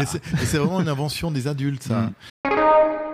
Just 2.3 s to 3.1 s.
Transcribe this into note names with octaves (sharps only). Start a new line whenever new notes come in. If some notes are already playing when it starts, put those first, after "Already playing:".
C#4
G#4
D#4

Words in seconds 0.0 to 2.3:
C'est vraiment une invention des adultes, ça. Mm.